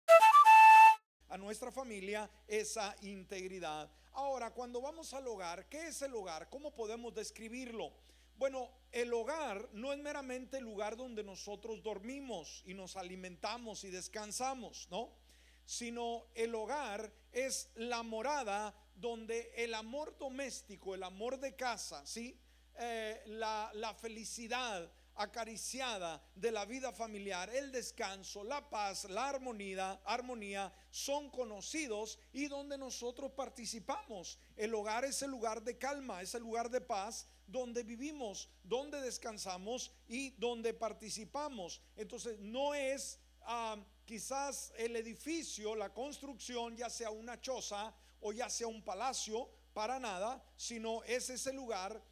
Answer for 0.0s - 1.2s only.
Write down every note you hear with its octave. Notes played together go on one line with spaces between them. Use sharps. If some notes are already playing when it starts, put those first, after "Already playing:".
E5
A5
D6
A5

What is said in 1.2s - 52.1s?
a nuestra familia, esa integridad. Ahora, cuando vamos al hogar, ¿qué es el hogar? ¿Cómo podemos describirlo? Bueno, el hogar no es meramente el lugar donde nosotros dormimos y nos alimentamos y descansamos, ¿no? Sino el hogar es la morada donde el amor doméstico, el amor de casa, ¿sí? Eh, la, la felicidad, acariciada de la vida familiar, el descanso, la paz, la armonía, armonía son conocidos y donde nosotros participamos. El hogar es el lugar de calma, es el lugar de paz donde vivimos, donde descansamos y donde participamos. Entonces no es ah, quizás el edificio, la construcción, ya sea una choza o ya sea un palacio, para nada, sino es ese lugar